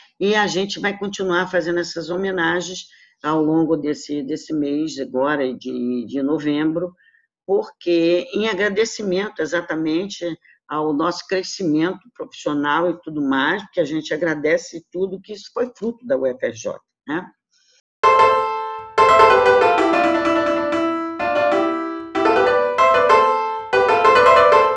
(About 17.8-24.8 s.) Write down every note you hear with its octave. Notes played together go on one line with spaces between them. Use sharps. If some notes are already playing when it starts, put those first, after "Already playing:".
A4 C5
A4 C5
A4 C5
C5 E5
A4 C5
G4 B4
G4 B4
F4 A4
E4 G4
D4 F4
E4
D4
E4
D4
E4
D4
E4
D4 F4
D4 F4
E4 G4
E4 G4
F4 A4
G4 B4
B4 D5
C5 E5
B4 D5
A4 C5
G4 B4
F4 A4
A4 C5
B4 D5
C5 E5
B4 D5
A4 C5